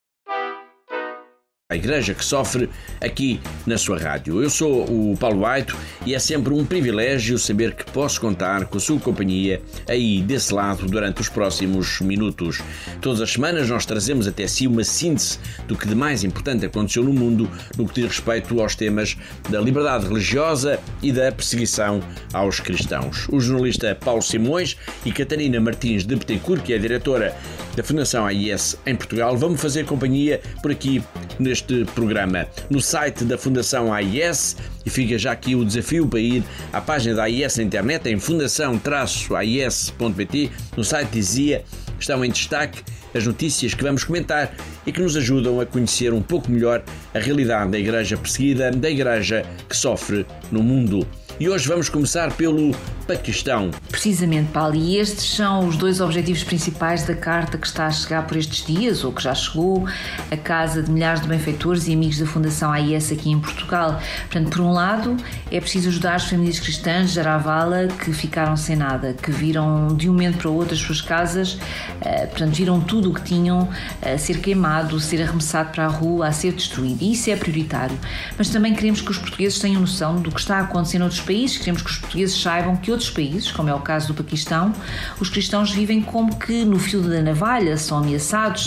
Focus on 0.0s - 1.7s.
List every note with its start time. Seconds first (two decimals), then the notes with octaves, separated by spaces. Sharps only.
0.27 B3 E4 G4
0.90 B3 D#4 F#4 A4 B4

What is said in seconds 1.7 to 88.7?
à Igreja que Sofre, aqui na sua rádio. Eu sou o Paulo Baito e é sempre um privilégio saber que posso contar com a sua companhia aí desse lado durante os próximos minutos. Todas as semanas nós trazemos até si uma síntese do que de mais importante aconteceu no mundo no que diz respeito aos temas da liberdade religiosa e da perseguição aos cristãos. O jornalista Paulo Simões e Catarina Martins de Betancourt, que é diretora da Fundação AIS em Portugal, vamos fazer companhia por aqui neste programa. No site da Fundação AIS, e fica já aqui o desafio para ir à página da AIS na internet, em fundação-ais.pt, no site dizia, estão em destaque as notícias que vamos comentar e que nos ajudam a conhecer um pouco melhor a realidade da Igreja perseguida, da Igreja que sofre no mundo. E hoje vamos começar pelo Paquistão. Precisamente, Paulo, e estes são os dois objetivos principais da carta que está a chegar por estes dias, ou que já chegou, a casa de milhares de benfeitores e amigos da Fundação AIS aqui em Portugal. Portanto, por um lado, é preciso ajudar as famílias cristãs de Jaravala que ficaram sem nada, que viram de um momento para o outro as suas casas, eh, portanto, viram tudo o que tinham a eh, ser queimado, ser arremessado para a rua, a ser destruído. E isso é prioritário. Mas também queremos que os portugueses tenham noção do que está a acontecer noutros países, queremos que os portugueses saibam que outros países, como é o caso do Paquistão, os cristãos vivem como que no fio da navalha, são ameaçados,